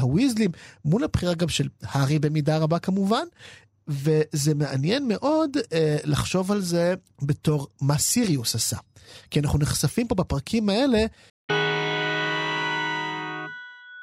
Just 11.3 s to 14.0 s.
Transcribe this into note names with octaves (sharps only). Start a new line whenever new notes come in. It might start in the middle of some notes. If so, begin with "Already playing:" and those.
D#3 D#4 F#4 G#4 B5 F#6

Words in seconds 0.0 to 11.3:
הוויזלים, מול הבחירה גם של הארי במידה רבה כמובן. וזה מעניין מאוד אה, לחשוב על זה בתור מה סיריוס עשה. כי אנחנו נחשפים פה בפרקים האלה